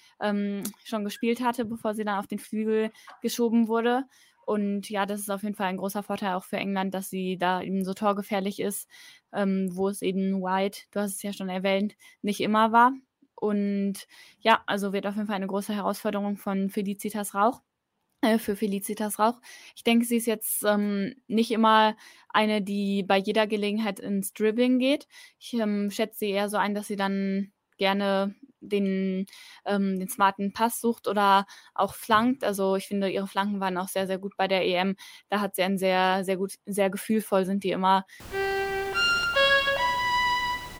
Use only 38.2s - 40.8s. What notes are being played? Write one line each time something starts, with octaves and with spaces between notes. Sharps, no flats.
G4
F6
C#5
B5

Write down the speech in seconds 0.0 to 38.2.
ähm, schon gespielt hatte, bevor sie dann auf den Flügel geschoben wurde. Und ja, das ist auf jeden Fall ein großer Vorteil auch für England, dass sie da eben so torgefährlich ist, ähm, wo es eben White, du hast es ja schon erwähnt, nicht immer war. Und ja, also wird auf jeden Fall eine große Herausforderung von Felicitas Rauch äh, für Felicitas Rauch. Ich denke, sie ist jetzt ähm, nicht immer eine, die bei jeder Gelegenheit ins Dribbling geht. Ich ähm, schätze sie eher so ein, dass sie dann gerne den, ähm, den smarten Pass sucht oder auch flankt. Also ich finde, ihre Flanken waren auch sehr, sehr gut bei der EM. Da hat sie ein sehr, sehr gut, sehr gefühlvoll sind die immer.